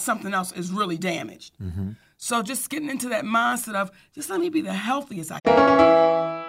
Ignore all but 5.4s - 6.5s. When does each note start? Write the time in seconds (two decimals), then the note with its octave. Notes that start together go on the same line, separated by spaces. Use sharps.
5.46 E3 A#3
5.57 C#4
5.68 C#4
5.79 E4